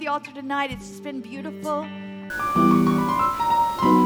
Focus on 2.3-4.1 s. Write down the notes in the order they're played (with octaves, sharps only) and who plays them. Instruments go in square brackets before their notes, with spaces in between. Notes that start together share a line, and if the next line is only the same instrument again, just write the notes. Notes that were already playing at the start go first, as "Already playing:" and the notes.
Already playing: [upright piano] F#6 G#6
D6
[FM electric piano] E3 G3 B3 E4 G4 [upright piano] D6
[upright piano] C#6
C#6
B5
C6
E6
A#5
A#5
C6
[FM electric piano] F#3 B3 D#4 F#4 B4 [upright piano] B5